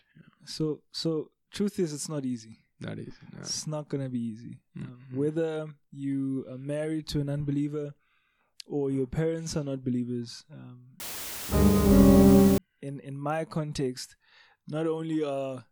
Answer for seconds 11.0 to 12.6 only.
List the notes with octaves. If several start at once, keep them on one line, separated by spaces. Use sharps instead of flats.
D2 G2 G#3
F1 G3 C#4